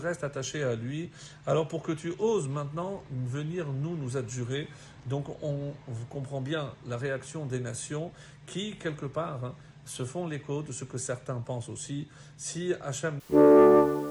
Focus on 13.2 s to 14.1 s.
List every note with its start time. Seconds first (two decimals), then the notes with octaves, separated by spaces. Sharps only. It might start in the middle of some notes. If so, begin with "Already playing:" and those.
13.32 D2 D4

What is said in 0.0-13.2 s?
restes attaché à lui? Alors pour que tu oses maintenant venir nous nous adjurer. Donc on, comprend bien la réaction des nations qui, quelque part, hein, se font l'écho de ce que certains pensent aussi. Si Hachem